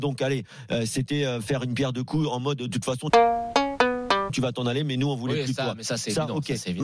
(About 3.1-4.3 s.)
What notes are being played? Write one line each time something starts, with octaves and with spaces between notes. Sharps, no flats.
A#3
C#4
B3
G3